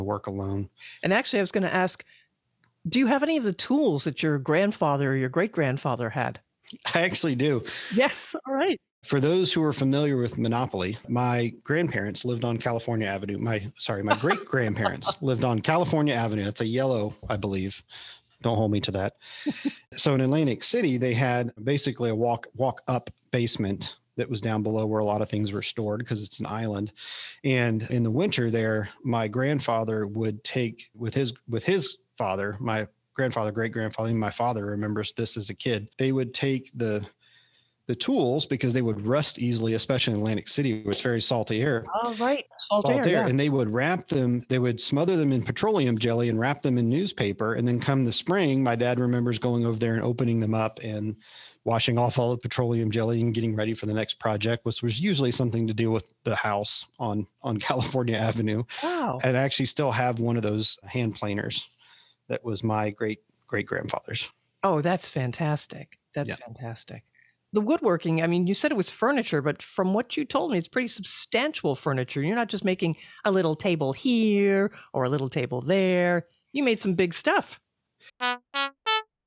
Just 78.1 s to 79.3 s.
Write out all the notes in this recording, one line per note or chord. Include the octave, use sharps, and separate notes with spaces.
B3
C#4
A4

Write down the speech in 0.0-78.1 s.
the work alone and actually i was going to ask do you have any of the tools that your grandfather or your great grandfather had i actually do yes all right for those who are familiar with Monopoly, my grandparents lived on California Avenue. My sorry, my great grandparents lived on California Avenue. It's a yellow, I believe, don't hold me to that. so in Atlantic City, they had basically a walk walk up basement that was down below where a lot of things were stored because it's an island. And in the winter there, my grandfather would take with his with his father, my grandfather, great grandfather, my father remembers this as a kid. They would take the the tools because they would rust easily, especially in Atlantic City, where it's very salty air. Oh, right. Salt, salt air. air. Yeah. And they would wrap them, they would smother them in petroleum jelly and wrap them in newspaper. And then come the spring, my dad remembers going over there and opening them up and washing off all the petroleum jelly and getting ready for the next project, which was usually something to do with the house on, on California Avenue. Wow. And I actually still have one of those hand planers that was my great great grandfather's. Oh, that's fantastic. That's yeah. fantastic the woodworking, I mean, you said it was furniture, but from what you told me, it's pretty substantial furniture. You're not just making a little table here or a little table there. You made some big stuff.